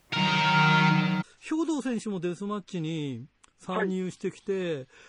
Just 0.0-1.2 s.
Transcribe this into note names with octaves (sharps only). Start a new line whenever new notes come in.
D#3 F#3 A#4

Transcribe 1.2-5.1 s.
兵藤選手もデスマッチに参入してきて、はい